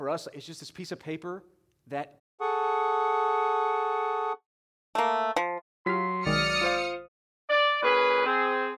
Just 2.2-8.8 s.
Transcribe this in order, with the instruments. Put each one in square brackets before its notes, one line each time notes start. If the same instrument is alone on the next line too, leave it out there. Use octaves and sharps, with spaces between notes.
[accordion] G#4 A4 F#5 A5 C#6 D#6
[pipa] A3 A#3
F3
[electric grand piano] F#3 B6 [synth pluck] F4 G4 F5 [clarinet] C6
[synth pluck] B1 D#3 G#3 [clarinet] D5 [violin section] D#6 F6 C#7
[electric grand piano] F4 C5 F5
[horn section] D5
A#2 C#4 G#4 B4
C4 G#4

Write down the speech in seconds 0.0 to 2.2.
for us is just this piece of paper that